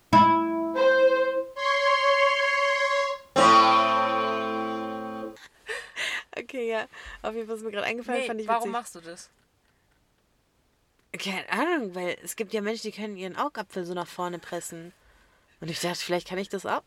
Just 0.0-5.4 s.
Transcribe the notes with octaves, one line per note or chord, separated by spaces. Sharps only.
E4
C5
C#5 C6
A2 C4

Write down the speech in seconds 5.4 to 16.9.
Okay, ja. Auf jeden Fall ist mir gerade eingefallen, Nee, fand ich warum witzig. machst du das? Keine Ahnung, weil es gibt ja Menschen, die können ihren Augapfel so nach vorne pressen. Und ich dachte, vielleicht kann ich das auch.